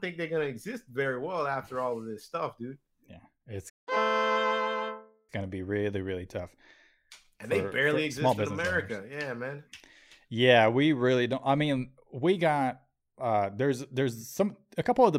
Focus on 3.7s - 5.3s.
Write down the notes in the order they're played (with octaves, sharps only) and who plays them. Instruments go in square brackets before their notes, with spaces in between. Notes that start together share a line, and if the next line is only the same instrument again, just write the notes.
[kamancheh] A3 C5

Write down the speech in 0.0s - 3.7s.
think they're gonna exist very well after all of this stuff, dude. Yeah, it's